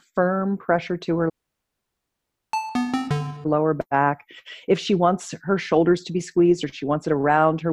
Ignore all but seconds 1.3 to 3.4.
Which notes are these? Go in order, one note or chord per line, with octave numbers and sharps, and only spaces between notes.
A5
B3
C4
D3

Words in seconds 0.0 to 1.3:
firm pressure to her